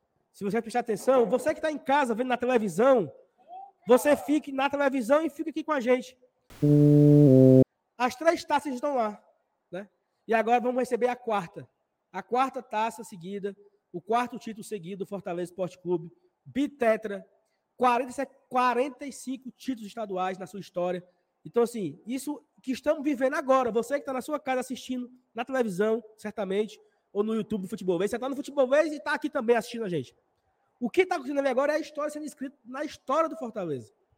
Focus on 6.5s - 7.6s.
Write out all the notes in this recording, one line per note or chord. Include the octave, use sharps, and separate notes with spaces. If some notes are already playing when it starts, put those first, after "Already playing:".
D3
C3